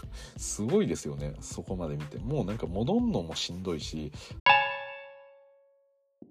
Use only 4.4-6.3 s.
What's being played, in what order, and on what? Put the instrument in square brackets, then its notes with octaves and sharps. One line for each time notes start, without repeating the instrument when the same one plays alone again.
[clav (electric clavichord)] C#5 A5 [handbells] G#5 B5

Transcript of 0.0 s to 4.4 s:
すごいですよね。そこまで見て。もうなんか戻んのもしんどいし、